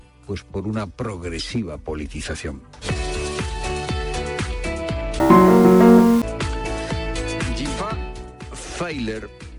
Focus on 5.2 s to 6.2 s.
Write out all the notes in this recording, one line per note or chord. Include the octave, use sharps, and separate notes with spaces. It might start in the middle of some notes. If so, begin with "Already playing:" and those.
Already playing: C2
F#3 C6
A#3
F#3
A#3
A#3